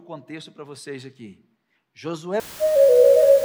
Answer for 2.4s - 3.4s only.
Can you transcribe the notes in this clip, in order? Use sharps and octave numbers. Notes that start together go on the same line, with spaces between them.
D#5
C#5
B4
C#5
D#5
C#5